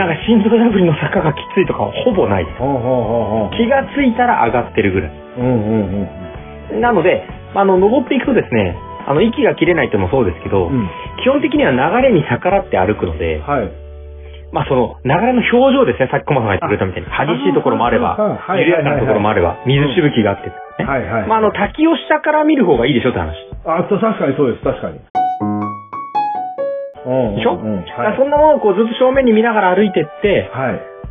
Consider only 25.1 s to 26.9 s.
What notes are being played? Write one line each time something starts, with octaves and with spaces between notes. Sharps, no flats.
F#5
G#2
C#6
C#6
G#5
F#5
C#5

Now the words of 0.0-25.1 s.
なんか心臓破りの坂がきついとかはほぼないです。気がついたら上がってるぐらい。うんうんうん。なので、あの、登っていくとですね、あの、息が切れないってのもそうですけど、うん。基本的には流れに逆らって歩くので、はい。まあその流れの表情ですね、さっきコマさんが言ってくれたみたいに、激しいところもあれば緩やかなところもあれば、水しぶきがあって、ね。はいはい。まああの、滝を下から見る方がいいでしょって話。あ、と確かにそうです、確かに。